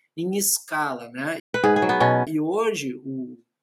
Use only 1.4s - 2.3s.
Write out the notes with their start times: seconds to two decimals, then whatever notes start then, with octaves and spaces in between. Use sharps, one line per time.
1.54 B4
1.64 G#2 G#4
1.76 G#4
1.82 F#3
1.89 B3
2.00 B2 C#4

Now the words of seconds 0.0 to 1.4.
em escala, né?